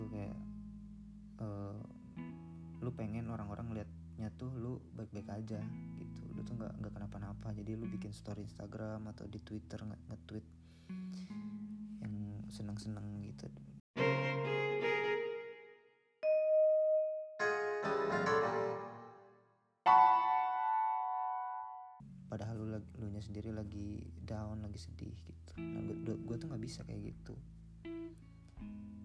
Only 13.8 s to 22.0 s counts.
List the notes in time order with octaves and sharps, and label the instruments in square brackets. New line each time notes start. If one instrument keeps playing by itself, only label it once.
[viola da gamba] C#3 A#4 C5
G#4
G#4 A#4
[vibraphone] D#5
[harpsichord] F4 G#4 D#5 F#5 G#5
C#2 E3 G3 A5 D#6
B1 E2 F4 F5
F#4 A4 C#5 D5 B5 C6
A#2 G3
[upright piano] F#5 A5 B5 C#6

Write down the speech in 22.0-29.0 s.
Padahal lu lu nya sendiri lagi down lagi sedih gitu. Nah gue, gue tuh nggak bisa kayak gitu.